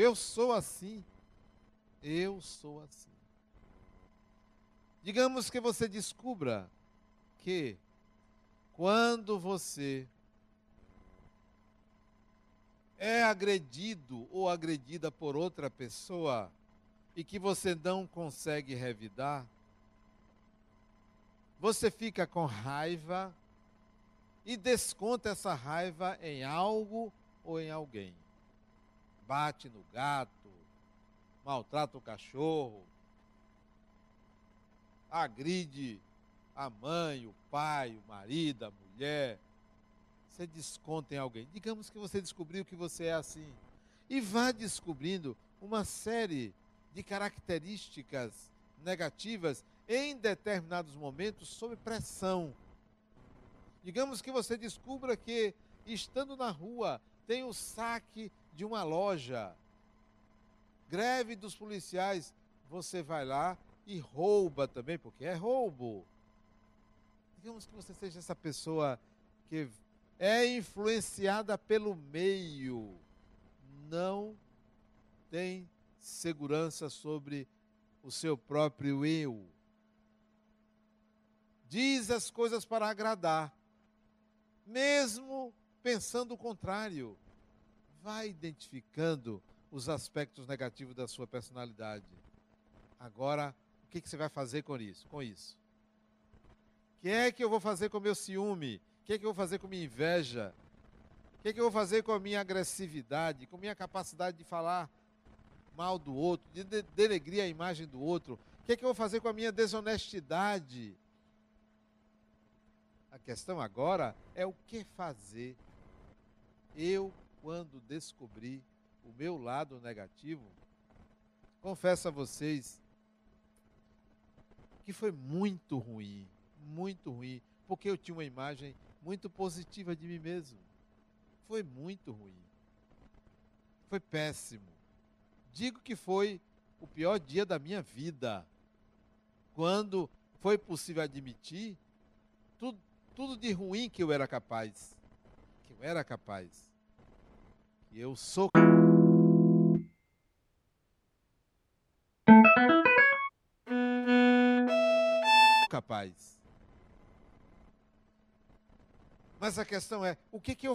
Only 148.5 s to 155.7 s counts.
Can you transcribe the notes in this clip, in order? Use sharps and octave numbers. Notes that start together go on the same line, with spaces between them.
E3 G#3 B3 E4 F4
A3
E5
B3
E4
B4
C#5
C#6
B3
B3
E5
A5